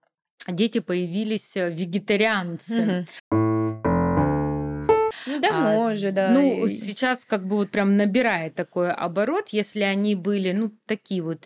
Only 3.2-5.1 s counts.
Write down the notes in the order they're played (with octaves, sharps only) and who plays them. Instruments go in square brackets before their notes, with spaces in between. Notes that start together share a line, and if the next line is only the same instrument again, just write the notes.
[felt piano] A2
F1
D2
A4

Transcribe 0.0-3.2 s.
дети появились э, вегетарианцы.